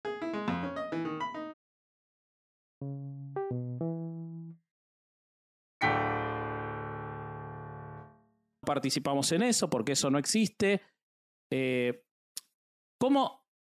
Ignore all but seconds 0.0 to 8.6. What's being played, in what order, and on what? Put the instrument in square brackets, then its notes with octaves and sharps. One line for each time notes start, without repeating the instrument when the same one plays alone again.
[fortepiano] G#4
E4
G#3
F2
C#4
D#5
E3
D#3
B5
D#4
[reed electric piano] C#3
G4
B2
E3
[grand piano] D1 D3 G5 B6 C#7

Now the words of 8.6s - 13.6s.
participamos en eso porque eso no existe. Eh, ¿Cómo,